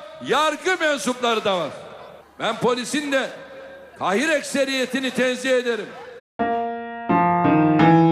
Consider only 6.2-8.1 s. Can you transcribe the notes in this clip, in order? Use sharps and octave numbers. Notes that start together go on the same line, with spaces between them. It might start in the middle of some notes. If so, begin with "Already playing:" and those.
A#3
F3
D#3
E3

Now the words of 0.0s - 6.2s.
yargı mensupları da var. Ben polisin de kahir ekseriyetini tenzih ederim.